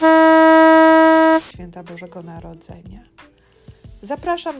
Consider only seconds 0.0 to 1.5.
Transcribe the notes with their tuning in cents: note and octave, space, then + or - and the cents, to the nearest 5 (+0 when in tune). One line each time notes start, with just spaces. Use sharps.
E4 -45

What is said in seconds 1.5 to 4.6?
święta Bożego Narodzenia. Zapraszam